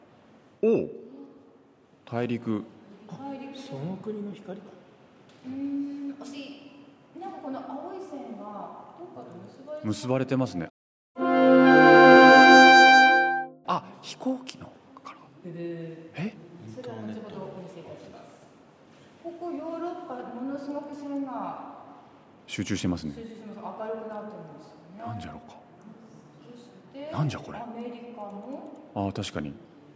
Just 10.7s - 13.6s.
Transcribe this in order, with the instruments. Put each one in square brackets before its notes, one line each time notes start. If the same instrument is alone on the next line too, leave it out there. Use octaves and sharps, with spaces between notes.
[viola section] D#3 C4 F4
[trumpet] G5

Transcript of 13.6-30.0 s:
あ飛行機のから。え？それは後ほどお見せいたします。ここヨーロッパものすごく線が集中してますね。集中してます。明るくなってるんですよね。なんじゃろうか。なんじゃこれ？アメリカのああ確かに。